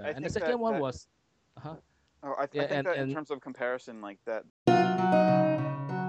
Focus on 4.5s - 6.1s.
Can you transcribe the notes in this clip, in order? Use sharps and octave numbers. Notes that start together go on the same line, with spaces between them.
F#3 F4
F#3
D#4
C#3
C#3
F#3